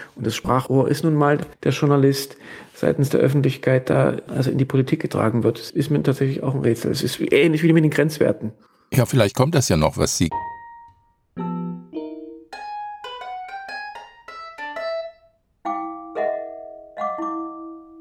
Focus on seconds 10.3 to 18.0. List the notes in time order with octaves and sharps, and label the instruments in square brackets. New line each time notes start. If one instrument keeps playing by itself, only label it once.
[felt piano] A#5
[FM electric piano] F3 B3 G4 A5 E6
D#4 E4 A#4
[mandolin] G#5
B4
F#5
G5
G#5
A#5
E5
D4
E5
[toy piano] E4 F5 G5 D6
G#4 A#4 D#5 E5 F#5
D#5 F5 F#5 D6
E4 D6